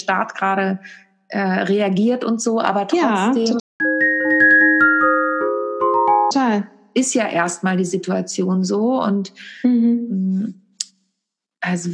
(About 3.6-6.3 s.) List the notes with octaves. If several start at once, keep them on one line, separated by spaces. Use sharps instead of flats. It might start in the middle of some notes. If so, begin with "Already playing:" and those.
D#4 C5 G#6
A#6
D#4 C5
A#6
G#6
G#6
D#4 C5 A#6
F6
D#4 C5 D#6
F4 G#4 C5
F4 G#4 C5 C6
A#5
G#5